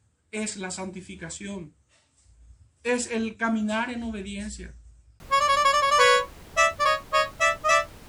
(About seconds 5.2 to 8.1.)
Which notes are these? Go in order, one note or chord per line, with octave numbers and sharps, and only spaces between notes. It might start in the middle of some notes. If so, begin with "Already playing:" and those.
C#5
D5
C#5
D5
C#5
D5
C#5
D5
B4 C#5
D5 E5
D5
C#5 D#5
C#5 D#5
D5 E5
D#5
D5 E5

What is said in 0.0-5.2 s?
es la santificación. Es el caminar en obediencia.